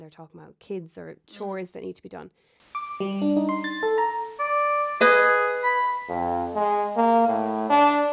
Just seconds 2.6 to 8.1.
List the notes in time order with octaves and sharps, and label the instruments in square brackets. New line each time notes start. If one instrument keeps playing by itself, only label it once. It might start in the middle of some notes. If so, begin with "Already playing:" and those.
[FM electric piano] D6
G3
D4
D#4
C6
A6
A4
A#5
[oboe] D5
[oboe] G#4 [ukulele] B4 D#5
[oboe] B5
[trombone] F2
G#3
A#3
A2
D4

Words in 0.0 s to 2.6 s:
they're talking about kids or mm. chores that need to be done